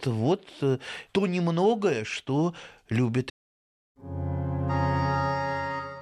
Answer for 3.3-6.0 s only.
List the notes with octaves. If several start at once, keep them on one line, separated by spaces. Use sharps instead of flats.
F2 C#3
C#4 G#4 A#5